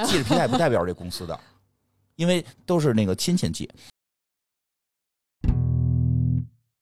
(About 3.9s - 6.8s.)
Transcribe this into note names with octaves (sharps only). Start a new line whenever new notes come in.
E2 B2